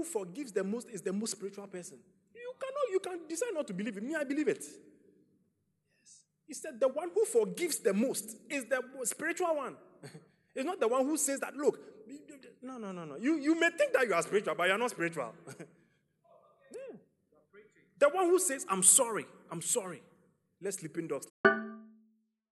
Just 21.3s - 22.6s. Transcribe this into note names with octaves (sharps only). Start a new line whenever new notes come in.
A3 G4 F#6 G6 A6